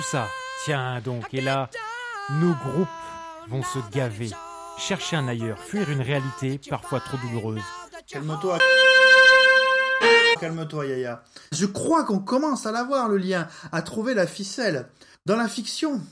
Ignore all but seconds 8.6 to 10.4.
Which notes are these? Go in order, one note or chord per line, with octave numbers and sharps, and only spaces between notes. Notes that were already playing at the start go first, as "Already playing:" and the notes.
Already playing: C5
A#4